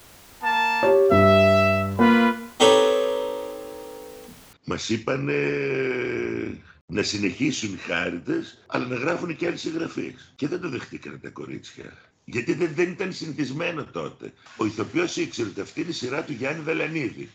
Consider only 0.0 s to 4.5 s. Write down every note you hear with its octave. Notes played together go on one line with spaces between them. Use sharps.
A#3 A5
G4 C#5
G2 E5
A#3 F4 B4 B5
C4 D#4 G4 A4 B4 C#5